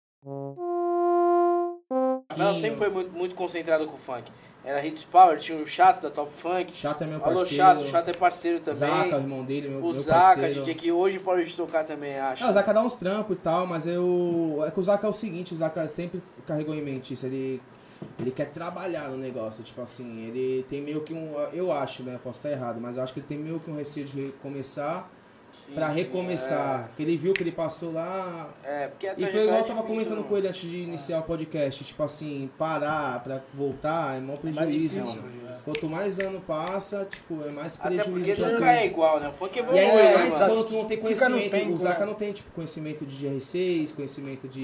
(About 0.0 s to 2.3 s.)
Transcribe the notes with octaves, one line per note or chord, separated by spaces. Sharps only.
C#3
F4
C4